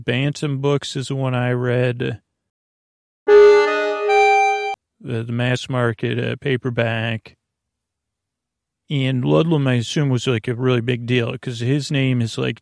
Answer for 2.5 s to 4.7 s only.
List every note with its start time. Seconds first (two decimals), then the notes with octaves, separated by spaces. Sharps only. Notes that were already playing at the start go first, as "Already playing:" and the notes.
3.28 D4 G#4
3.67 D#5
4.09 G5